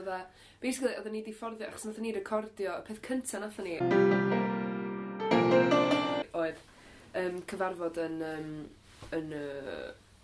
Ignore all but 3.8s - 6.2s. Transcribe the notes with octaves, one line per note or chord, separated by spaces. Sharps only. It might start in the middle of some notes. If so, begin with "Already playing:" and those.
Already playing: C2 C3 F3 F4
G3 G4
G3 G4
A#3 A#4
A4
C2 A#2 F3 A#3 A#4
C4 C5
D4 D5
D4 D5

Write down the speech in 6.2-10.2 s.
oedd um, cyfarfod yn, um, yn uh,